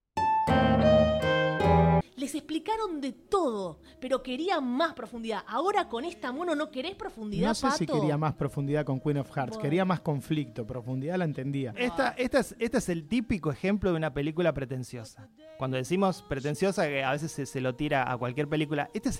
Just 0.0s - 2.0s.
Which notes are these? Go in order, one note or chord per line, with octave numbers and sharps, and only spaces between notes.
A5
D#2 A2 C4
D#5
D#3 C5
E2 G3 G#4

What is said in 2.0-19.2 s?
Les explicaron de todo, pero quería más profundidad. Ahora con esta mono no querés profundidad, No sé si quería más profundidad con Queen of Hearts, Bueno. quería más conflicto, profundidad la entendía. Esta, esta es, este es el típico ejemplo de una película pretenciosa. Cuando decimos pretenciosa, que a veces se, se lo tira a cualquier película, este es